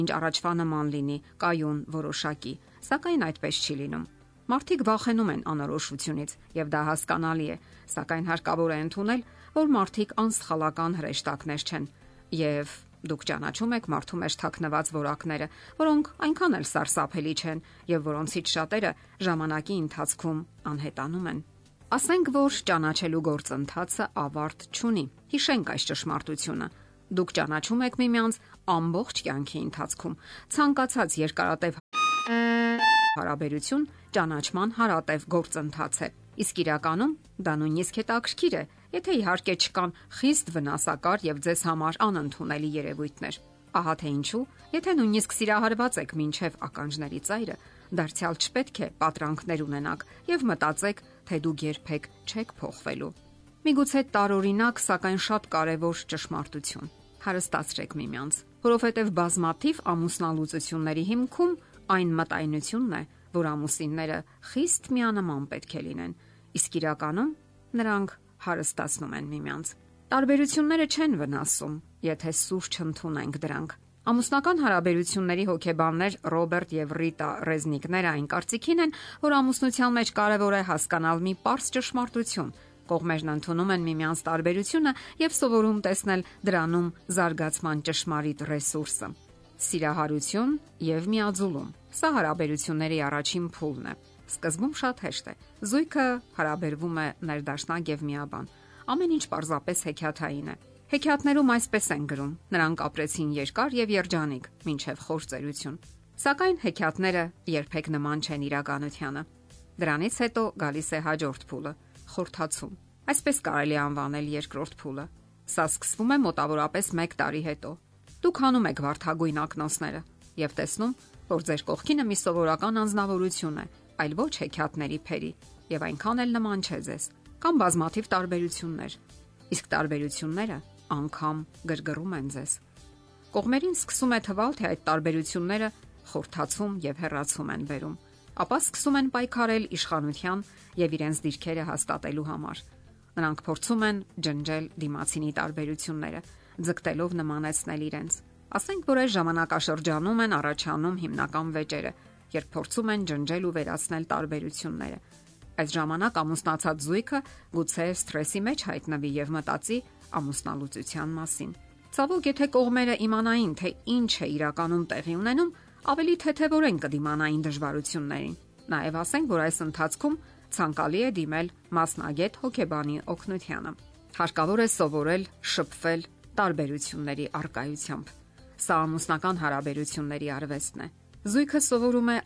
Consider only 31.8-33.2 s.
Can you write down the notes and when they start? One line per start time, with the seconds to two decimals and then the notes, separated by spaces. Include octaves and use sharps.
31.95 D#6
32.29 A#3
32.80 A5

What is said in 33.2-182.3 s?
հարաբերություն ճանաչման հարատև գործընթաց է։ Իսկ իրականում դա նույնիսկ հետաքրքիր է, եթե իհարկե չկան խիստ վնասակար եւ ձեզ համար անընդունելի երևույթներ։ Ահա թե ինչու, եթե նույնիսկ սիրահարված եք մինչև ականջների ծայրը, դարձյալ չպետք է պատրանքներ ունենաք եւ մտածեք, թե դուք երբեք չեք փոխվելու։ Միգուցե տարօրինակ, սակայն շատ կարևոր ճշմարտություն։ Հարստացրեք միմյանց, որովհետև բազմաթիվ ամուսնալուծությունների հիմքում այն մտայնությունն է, որ ամուսինները խիստ միանման պետք է լինեն, իսկ իրականում նրանք հարստացնում են միմյանց։ Տարբերությունները չեն վնասում, եթե սուրճ ընդունենք դրանք։ Ամուսնական հարաբերությունների հոգեբաններ Ռոբերտ եւ Ռիտա Ռեզնիկները այն կարծիքին են, որ ամուսնության մեջ կարևոր է հասկանալ մի པարզ ճշմարտություն։ Կողմերն ընդունում են միմյանց տարբերությունը եւ սովորում տեսնել դրանում զարգացման ճշմարիտ ռեսուրսը։ Սիրահարություն եւ միաձուլում։ Սա հարաբերությունների առաջին փուլն է։ Սկզբում շատ հեշտ է։ Զույգը հարաբերվում է ներդաշնակ եւ միաբան։ Ամեն ինչ պարզապես հեքիաթային է։ Հեքիաթներում այսպես են գրում. նրանք ապրեցին երկար եւ երջանիկ, ինչև խործերություն։ Սակայն հեքիաթները երբեք նման չեն իրականությանը։ Դրանից հետո գալիս է հաջորդ փուլը՝ խորթացում։ Այսպես կարելի անվանել երկրորդ փուլը։ Սա սկսվում է մոտավորապես 1 տարի հետո։ Դուք հանում եք վարթագույն ակնոցները եւ տեսնում, որ ձեր կողքինը մի սովորական անznավորություն է, այլ ոչ հեքիաթների փերի, եւ այնքան էլ նման չէ ձեզ։ Կամ բազմաթիվ տարբերություններ։ Իսկ տարբերությունները անգամ գրգռում են ձեզ։ Կողմերին սկսում է թվալ, թե այդ տարբերությունները խորթացում եւ հեռացում են բերում, ապա սկսում են պայքարել իշխանության եւ իրենց դիրքերը հաստատելու համար։ Նրանք փորձում են ջնջել դիմացինի տարբերությունները, ձգտելով նմանեցնել իրենց։ Ասենք որ այս ժամանակաշրջանում են առաջանում հիմնական վեճերը, երբ փորձում են ջնջել ու վերացնել տարբերությունները։ Այս ժամանակ ամուսնացած զույգը գուցե սթրեսի մեջ հայտնվի եւ մտածի ամուսնալուծության մասին։ Ցավոք, եթե կողմերը իմանային, թե ինչ է իրականում տեղի ունենում, ավելի թեթևորեն կդիմանային դժվարություններին։ Նաև ասենք, որ այս ընթացքում ցանկալի է դիմել մասնագետ հոգեբանի օգնությանը։ Հարկավոր է սովորել շփվել տարբերությունների արկայությամբ։ Սա ամուսնական հարաբերությունների արվեստն է։ Զույգը սովորում է